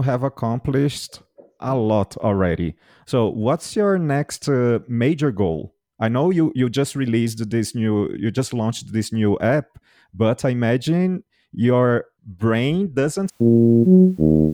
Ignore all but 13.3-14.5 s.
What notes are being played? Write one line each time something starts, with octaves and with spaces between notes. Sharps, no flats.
A#2
F#3
D#2